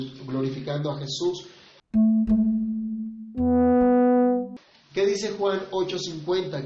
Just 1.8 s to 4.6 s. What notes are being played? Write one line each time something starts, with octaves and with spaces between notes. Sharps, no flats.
A3
G#3 A3
E2 B3
G3